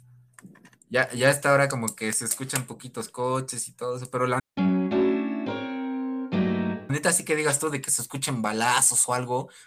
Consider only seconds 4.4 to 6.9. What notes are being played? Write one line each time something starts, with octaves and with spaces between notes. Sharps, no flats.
F#3 C#4
A3 C#4 D4 E4 F#4 C#5
C4 A#4 C#5
G2 F#3 A3 A#3 D#4 E4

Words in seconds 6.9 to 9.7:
neta sí que digas tú de que se escuchen balazos o algo,